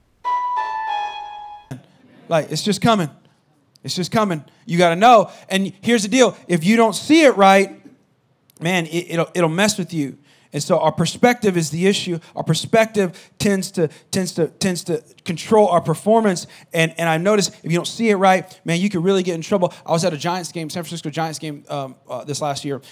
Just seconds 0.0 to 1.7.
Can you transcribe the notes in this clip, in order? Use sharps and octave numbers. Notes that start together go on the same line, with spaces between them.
B5
A5
G#5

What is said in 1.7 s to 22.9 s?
amen. Like it's just coming. It's just coming. You got to know. And here's the deal: if you don't see it right, man, it, it'll it'll mess with you. And so our perspective is the issue. Our perspective tends to tends to tends to control our performance. And and I notice if you don't see it right, man, you could really get in trouble. I was at a Giants game, San Francisco Giants game um, uh, this last year,